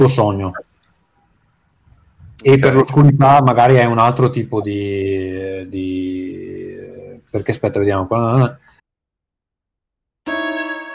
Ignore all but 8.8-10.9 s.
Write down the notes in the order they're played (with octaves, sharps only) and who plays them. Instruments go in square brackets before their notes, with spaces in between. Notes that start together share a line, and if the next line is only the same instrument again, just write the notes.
[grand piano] D#4 E4 [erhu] C#5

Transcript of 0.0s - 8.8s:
tuo sogno e per l'oscurità magari è un altro tipo di... di... Perché aspetta, vediamo qua.